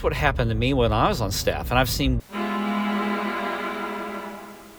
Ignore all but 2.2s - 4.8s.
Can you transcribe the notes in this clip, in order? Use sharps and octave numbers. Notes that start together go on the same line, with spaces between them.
G3 G#3 B3 E4 F4